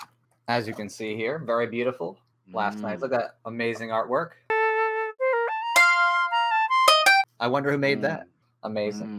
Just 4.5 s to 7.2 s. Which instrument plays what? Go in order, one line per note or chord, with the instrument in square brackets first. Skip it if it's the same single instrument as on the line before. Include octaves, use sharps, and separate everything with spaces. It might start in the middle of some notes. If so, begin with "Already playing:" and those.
Already playing: [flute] A4
C5
A#4
A5
A#5
[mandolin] F5 [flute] C6
[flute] A#5
A5
C6
[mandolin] D#5
G5